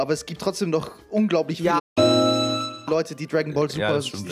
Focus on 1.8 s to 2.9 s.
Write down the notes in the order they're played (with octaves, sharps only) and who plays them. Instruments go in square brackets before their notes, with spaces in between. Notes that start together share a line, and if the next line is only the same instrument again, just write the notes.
[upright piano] A#2 C4 D#4 [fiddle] E6